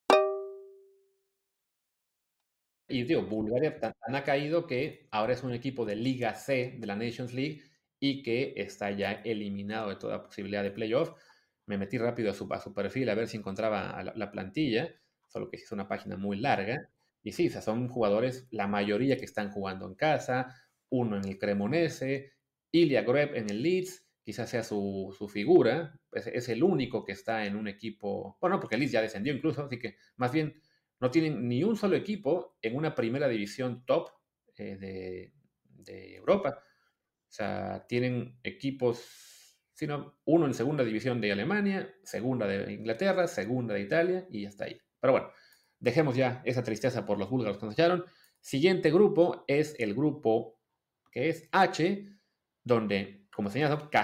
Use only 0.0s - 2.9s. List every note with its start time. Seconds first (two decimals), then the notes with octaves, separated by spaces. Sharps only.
0.10 G4 D#5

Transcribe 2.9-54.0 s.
Y digo, Bulgaria tan, ha caído que ahora es un equipo de Liga C de la Nations League y que está ya eliminado de toda posibilidad de playoff. Me metí rápido a su, perfil a ver si encontraba la, plantilla, solo que es una página muy larga. Y sí, son jugadores, la mayoría que están jugando en casa, uno en el Cremonese, Ilya Greb en el Leeds, quizás sea su, figura, es, el único que está en un equipo, bueno, porque Leeds ya descendió incluso, así que más bien no tienen ni un solo equipo en una primera división top eh, de, de, Europa. O sea, tienen equipos, sino uno en segunda división de Alemania, segunda de Inglaterra, segunda de Italia y hasta ahí. Pero bueno, dejemos ya esa tristeza por los búlgaros que nos echaron. Siguiente grupo es el grupo que es H, donde como señalas,